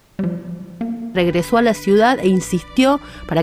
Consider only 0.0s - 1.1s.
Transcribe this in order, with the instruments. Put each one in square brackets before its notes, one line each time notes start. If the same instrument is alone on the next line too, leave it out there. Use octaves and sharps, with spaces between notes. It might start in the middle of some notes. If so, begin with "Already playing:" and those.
[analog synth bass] G3
F3
A#3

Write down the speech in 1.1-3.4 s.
regresó a la ciudad e insistió para